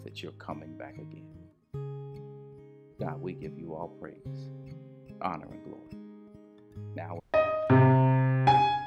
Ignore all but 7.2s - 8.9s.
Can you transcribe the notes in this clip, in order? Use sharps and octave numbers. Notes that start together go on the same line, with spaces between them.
D#5
C3
G#5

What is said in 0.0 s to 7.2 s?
that you're coming back again. God, we give you all praise, honor, and glory, now